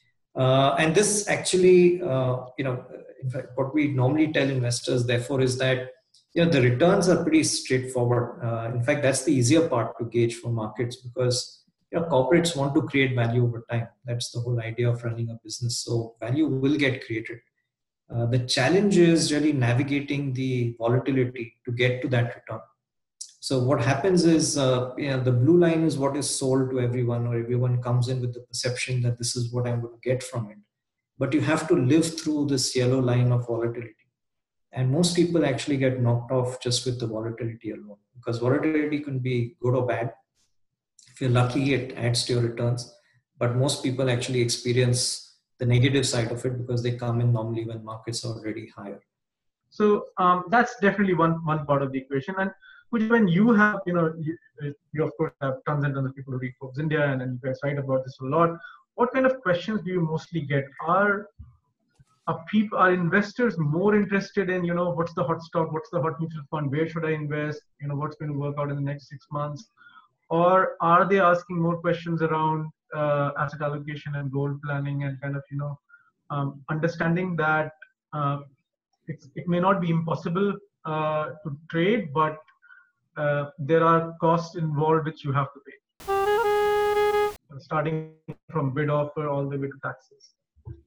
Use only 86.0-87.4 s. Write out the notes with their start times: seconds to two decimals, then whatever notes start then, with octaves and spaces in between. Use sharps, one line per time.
86.09 G4
86.26 G#4
86.38 A#4
86.44 G#4
86.95 G#4
87.12 G#4